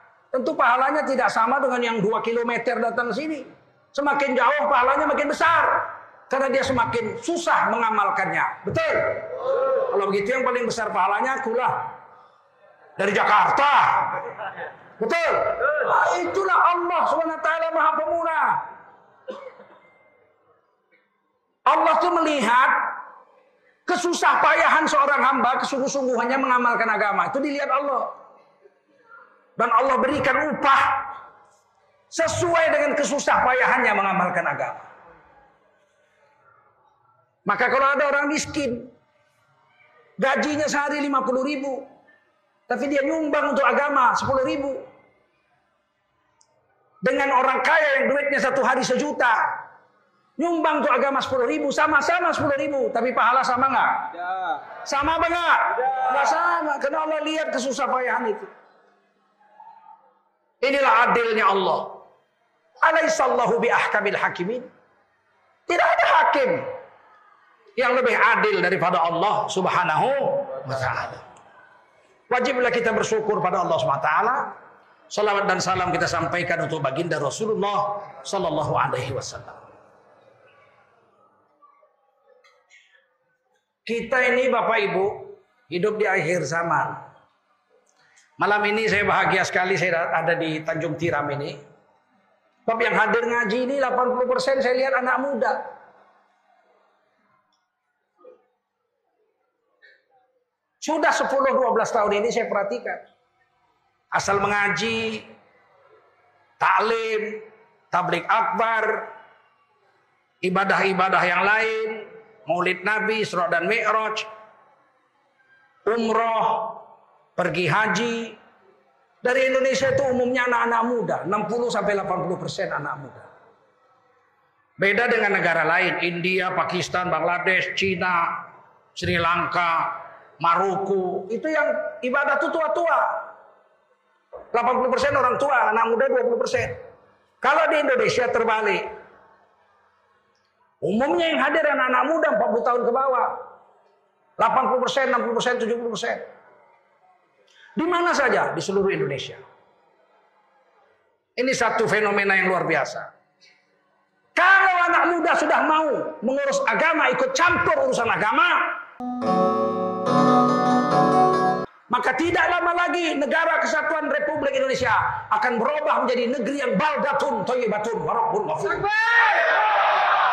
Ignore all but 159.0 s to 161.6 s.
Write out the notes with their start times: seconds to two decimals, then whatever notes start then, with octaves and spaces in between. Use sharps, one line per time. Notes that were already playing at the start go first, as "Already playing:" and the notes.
Already playing: B3
159.22 A2 F#3
160.06 E2 D3 F#3 B3
160.18 D4
160.28 B3
160.48 D4
160.66 B3
160.70 D4
160.91 E2 D3 F#3 E4
161.12 F#4
161.33 E4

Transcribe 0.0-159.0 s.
Tentu pahalanya tidak sama dengan yang 2 km datang sini. Semakin jauh pahalanya makin besar. Karena dia semakin susah mengamalkannya. Betul? Kalau begitu yang paling besar pahalanya akulah. Dari Jakarta. Betul? Nah, itulah Allah SWT Maha Pemurah. Allah tuh melihat kesusah payahan seorang hamba, kesungguh-sungguhannya mengamalkan agama. Itu dilihat Allah. Dan Allah berikan upah sesuai dengan kesusah payahannya mengamalkan agama. Maka kalau ada orang miskin, gajinya sehari 50 ribu, tapi dia nyumbang untuk agama 10 ribu, dengan orang kaya yang duitnya satu hari sejuta. Nyumbang untuk agama sepuluh ribu. Sama-sama sepuluh ribu. Tapi pahala sama nggak? Sama apa nggak? Nggak sama. Karena Allah lihat kesusah payahan itu. Inilah adilnya Allah. Alaihissallahu bi ahkamil hakimin. Tidak ada hakim yang lebih adil daripada Allah Subhanahu wa taala. Wajiblah kita bersyukur pada Allah Subhanahu wa taala Salawat dan salam kita sampaikan untuk baginda Rasulullah Sallallahu Alaihi Wasallam. Kita ini Bapak Ibu hidup di akhir zaman. Malam ini saya bahagia sekali saya ada di Tanjung Tiram ini. Sebab yang hadir ngaji ini 80% saya lihat anak muda. Sudah 10-12 tahun ini saya perhatikan asal mengaji, taklim, tablik akbar, ibadah-ibadah yang lain, maulid Nabi, Isra dan Mi'raj, umroh, pergi haji. Dari Indonesia itu umumnya anak-anak muda, 60 sampai 80 persen anak muda. Beda dengan negara lain, India, Pakistan, Bangladesh, Cina, Sri Lanka, Maroko, itu yang ibadah itu tua-tua. 80% orang tua, anak muda 20%. Kalau di Indonesia terbalik. Umumnya yang hadir anak-anak muda 40 tahun ke bawah. 80%, 60%, 70%. Di mana saja di seluruh Indonesia. Ini satu fenomena yang luar biasa. Kalau anak muda sudah mau mengurus agama, ikut campur urusan agama,